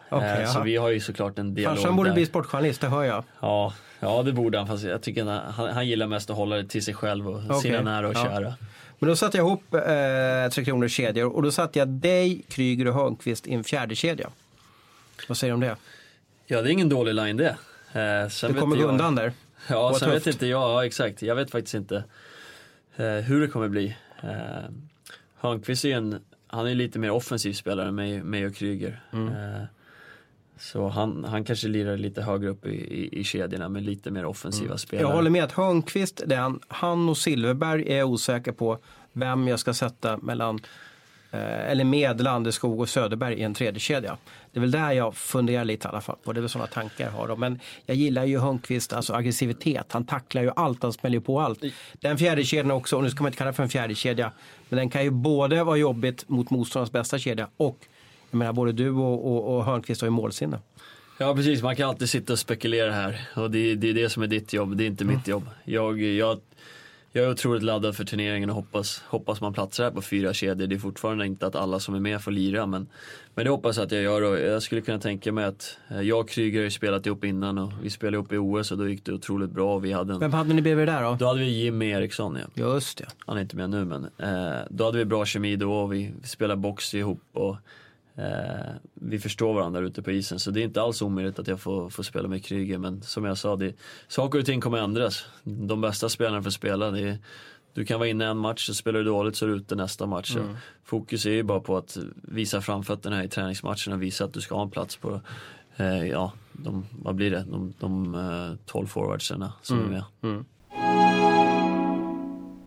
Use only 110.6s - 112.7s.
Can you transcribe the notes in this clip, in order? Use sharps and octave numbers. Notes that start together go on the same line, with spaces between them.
B2 F#3 C#4 E4 G#4 G#5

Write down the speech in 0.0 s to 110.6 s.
Okej, eh, så vi har ju såklart en dialog Farsan borde där. bli sportjournalist, det hör jag. Ja, ja, det borde han. Fast jag tycker han, han gillar mest att hålla det till sig själv och Okej, sina nära och ja. kära. Men då satte jag ihop eh, Tre Kronors kedjor och då satte jag dig, Kryger och Hörnqvist i en fjärde kedja. Vad säger du om det? Ja, det är ingen dålig line det. Eh, sen Du vet kommer jag- undan där. Ja, sen vet tufft. inte jag, ja exakt. Jag vet faktiskt inte eh, hur det kommer bli. Eh, Hörnqvist är en, han är lite mer offensiv spelare än mig, mig och Kryger. Mm. Eh, så han, han kanske lirar lite högre upp i, i, i kedjorna med lite mer offensiva spelare. Mm. Jag håller med att Hörnqvist, är han, och Silverberg är jag osäker på vem jag ska sätta mellan eh, eller med Landeskog och Söderberg i en tredje kedja. Det är väl där jag funderar lite i alla fall på. Det är väl sådana tankar jag har. Då. Men jag gillar ju Hörnqvist, alltså aggressivitet. Han tacklar ju allt, han smäller på allt. Den fjärde kedjan också, och nu ska man inte kalla det för en fjärde kedja men den kan ju både vara jobbigt mot motståndarens bästa kedja och jag menar både du och, och, och Hörnqvist har ju målsinne. Ja precis, man kan alltid sitta och spekulera här och det, det är det som är ditt jobb, det är inte Mm. mitt jobb. Jag, jag, jag är otroligt laddad för turneringen och hoppas, hoppas man platsar här på fyra kedjor. Det är fortfarande inte att alla som är med får lira men, men det hoppas jag att jag gör och jag skulle kunna tänka mig att eh, jag och Kryger har ju spelat ihop innan och vi spelade ihop i OS och då gick det otroligt bra och vi hade en, Vem hade ni bredvid där då? då hade vi Jimmy Eriksson ja. Just det. Han är inte med nu men eh, då hade vi bra kemi då och vi, vi spelade box ihop och eh, vi förstår varandra ute på isen så det är inte alls omöjligt att jag får, får spela med Kryger men som jag sa, det, saker och ting kommer ändras. De bästa spelarna får spela. Det är, du kan vara inne en match, så spelar du dåligt så är du ute nästa match. Så Fokus är ju bara på att visa framfötterna i träningsmatcherna och visa att du ska ha en plats på eh, ja, de, vad blir det, de, de eh, 12 forwardsarna som är med.